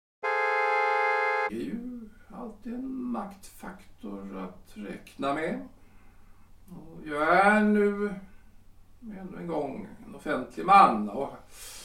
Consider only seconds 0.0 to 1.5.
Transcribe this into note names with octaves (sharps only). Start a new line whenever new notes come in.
G#4 A4 C5 F5 G#5